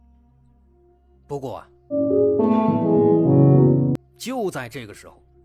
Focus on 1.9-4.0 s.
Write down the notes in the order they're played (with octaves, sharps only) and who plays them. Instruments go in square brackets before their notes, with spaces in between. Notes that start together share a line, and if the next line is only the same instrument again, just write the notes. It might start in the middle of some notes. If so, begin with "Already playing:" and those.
Already playing: [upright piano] C#4 D5
G#4
[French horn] A3 [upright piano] B3
[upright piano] E3
[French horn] G#3
[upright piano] E3
[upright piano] C#3 [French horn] F#3
[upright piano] B3